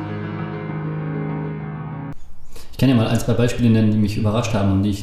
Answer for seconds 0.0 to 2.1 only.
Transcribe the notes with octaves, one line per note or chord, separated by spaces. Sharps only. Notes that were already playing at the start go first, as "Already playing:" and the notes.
Already playing: G#1 G#2 E3
G#3
E3
G#1
G#3
D#2
D#3
C#4
G#3
D#2
G#3
C#2
B2
C#4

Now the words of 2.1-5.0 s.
Ich kann ja mal ein, zwei Beispiele nennen, die mich überrascht haben und die ich